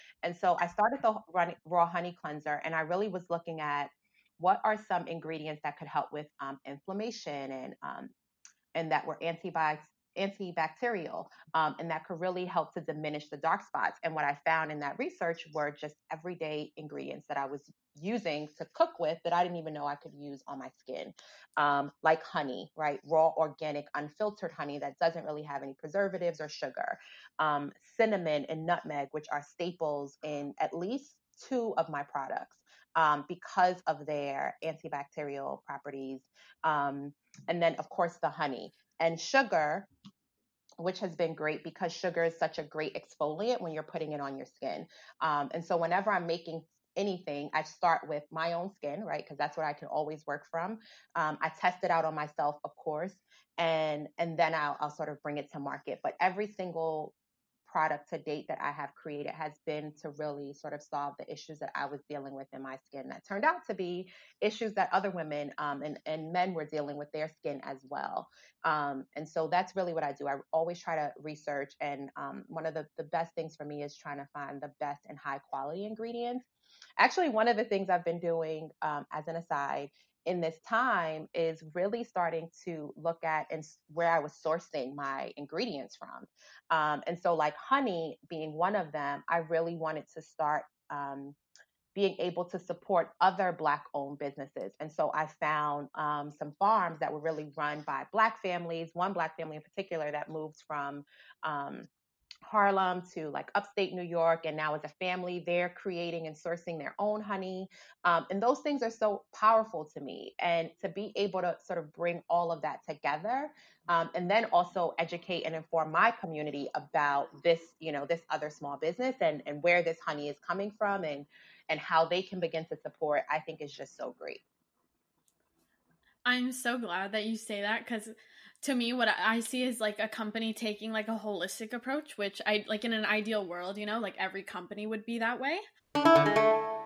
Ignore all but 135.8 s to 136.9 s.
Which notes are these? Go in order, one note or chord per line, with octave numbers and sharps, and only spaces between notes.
D4
E4
D3
G#3
A3